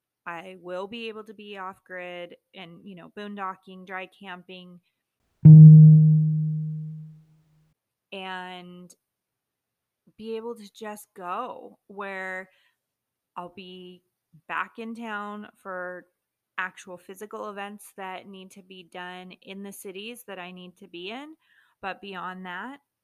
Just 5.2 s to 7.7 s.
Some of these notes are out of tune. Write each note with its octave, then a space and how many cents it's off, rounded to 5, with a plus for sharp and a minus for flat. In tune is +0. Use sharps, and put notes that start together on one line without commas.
D#3 -5